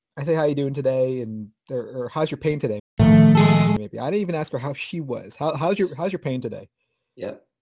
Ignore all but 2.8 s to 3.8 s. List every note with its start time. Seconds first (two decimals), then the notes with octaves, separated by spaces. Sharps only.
3.00 A2 D#3 F3 A3
3.35 G#3 G#4 A4